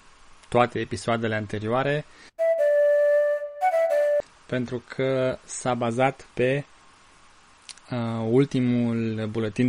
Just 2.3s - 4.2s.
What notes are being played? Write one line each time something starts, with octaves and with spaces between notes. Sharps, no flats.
E5
D5
F#5
E5
D5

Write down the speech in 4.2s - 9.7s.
pentru că s-a bazat pe uh, ultimul buletin